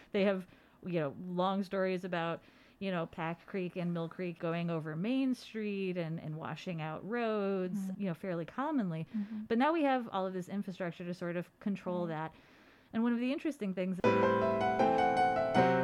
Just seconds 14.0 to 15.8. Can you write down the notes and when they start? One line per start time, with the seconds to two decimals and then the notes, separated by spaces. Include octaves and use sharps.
14.04 A2 G3 C4 B4
14.23 C5
14.41 E5
14.61 F#5
14.79 E3 A3 C4 G5
14.98 F#5
15.17 F#5
15.36 E5
15.55 C3 F#3 C4 F#5